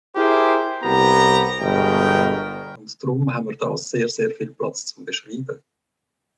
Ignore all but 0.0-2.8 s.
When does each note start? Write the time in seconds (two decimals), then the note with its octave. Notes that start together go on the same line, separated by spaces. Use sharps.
0.16 E4 G4 G#4 A#4 C5
0.83 C2 B3 G4 A#5
1.61 G1 B2 G#3 A#4 G5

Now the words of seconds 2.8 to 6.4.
Und darum haben wir da sehr, sehr viel Platz zum Beschreiben.